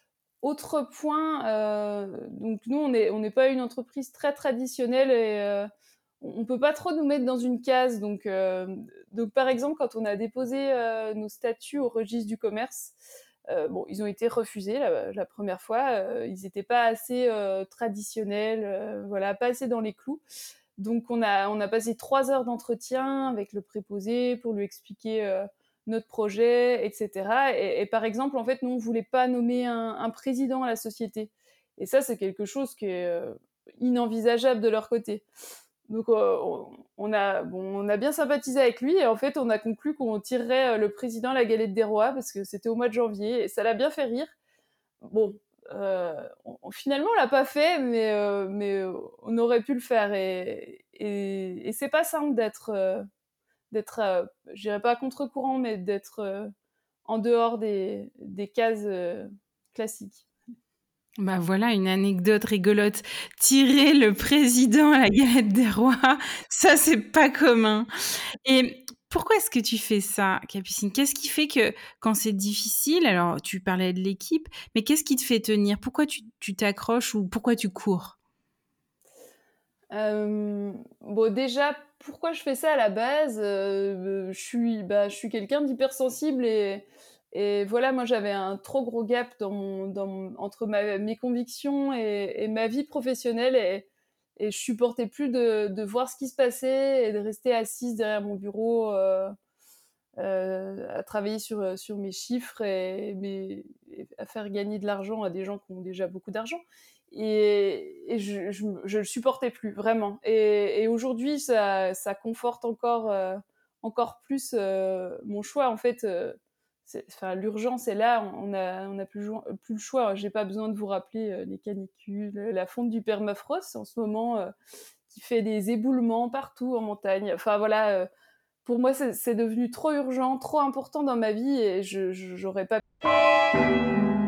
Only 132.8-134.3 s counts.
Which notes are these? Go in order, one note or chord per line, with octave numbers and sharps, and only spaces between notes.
D#4 D5 E5 G#5 C6
D#2 B3 B6
G#3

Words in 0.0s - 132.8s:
autre point, euh, donc nous on est on n'est pas une entreprise très traditionnelle et euh, on peut pas trop nous mettre dans une case. Donc euh, donc par exemple quand on a déposé euh, nos statuts au registre du commerce, euh, bon ils ont été refusés la, la première fois. ils n'étaient pas assez traditionnels, voilà pas assez dans les clous. Donc on a on a passé trois heures d'entretien avec le préposé pour lui expliquer notre projet, etc. Et, et, par exemple, en fait, nous, on voulait pas nommer un, un président à la société. Et ça, c'est quelque chose qui est euh, inenvisageable de leur côté. Donc, euh, on a, bon, on a bien sympathisé avec lui et en fait, on a conclu qu'on tirerait euh, le président à la galette des rois parce que c'était au mois de janvier et ça l'a bien fait rire. Bon, euh, on, finalement, on l'a pas fait, mais mais on aurait pu le faire et et, et c'est pas simple d'être d'être, euh, je dirais pas contre-courant, mais d'être euh, en dehors des, cases euh, classiques. Bah voilà une anecdote rigolote. Tirer le président à la galette des rois, ça c'est pas commun. Et pourquoi est-ce que tu fais ça, Capucine? Qu'est-ce qui fait que quand c'est difficile, alors tu parlais de l'équipe, mais qu'est-ce qui te fait tenir? Pourquoi tu t'accroches ou pourquoi tu cours? Euh, Bon, déjà, pourquoi je fais ça à la base euh, Je suis, bah, je suis quelqu'un d'hypersensible et et voilà, moi j'avais un trop gros gap entre mes convictions et, ma vie professionnelle et, je supportais plus de, voir ce qui se passait et de rester assise derrière mon bureau euh, à travailler sur, mes chiffres et, à faire gagner de l'argent à des gens qui ont déjà beaucoup d'argent. Et, et je, je, le supportais plus vraiment. Et, et aujourd'hui, ça, ça conforte encore, euh, encore plus euh, mon choix en fait euh, l'urgence est là, on a on a plus, le choix. J'ai pas besoin de vous rappeler euh, les canicules, la fonte du permafrost en ce moment euh, qui fait des éboulements partout en montagne. Enfin voilà, pour moi c'est devenu trop urgent, trop important dans ma vie et je j'aurais pas